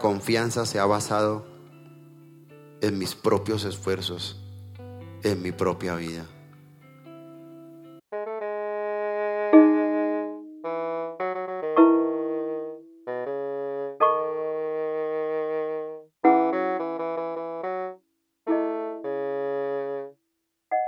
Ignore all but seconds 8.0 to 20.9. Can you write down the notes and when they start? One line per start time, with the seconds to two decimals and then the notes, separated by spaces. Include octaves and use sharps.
8.12 G#3
8.26 A3
8.41 G#3
9.53 D#4 G#4 D#5
10.64 E3
11.20 F#3
11.35 F#3
11.48 F#3
11.62 D#3
11.76 E4 B4 E5 A5 C#6
13.07 B2
13.26 C#3
14.00 D#3 A4 D#5 A5 C#6
16.24 E3 C#4 E4 G#4 B4 F#5
16.53 F#3
16.80 E3
16.99 E3
17.17 E3
17.36 E3
17.63 F#3
18.47 A3 E4 G#4 D#5
19.04 C#3
20.71 D#5 F#5